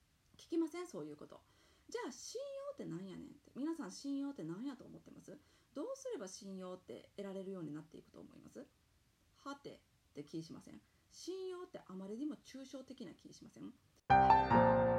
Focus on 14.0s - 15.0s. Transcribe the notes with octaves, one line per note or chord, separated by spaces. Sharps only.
C2 G5
A5
A#2 F3 A#5